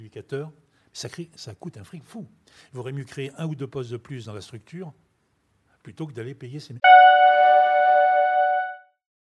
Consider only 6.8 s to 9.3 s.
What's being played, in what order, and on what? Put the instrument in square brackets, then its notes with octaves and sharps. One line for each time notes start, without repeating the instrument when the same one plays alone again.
[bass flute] D5 [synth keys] F#5